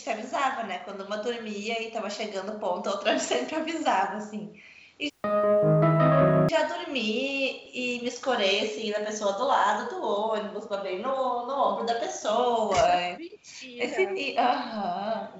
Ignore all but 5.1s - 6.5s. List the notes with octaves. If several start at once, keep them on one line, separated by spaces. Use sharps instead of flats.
G#3 D#5
G#3
D#3
E4 E5
C4 D#5
C#5
F#3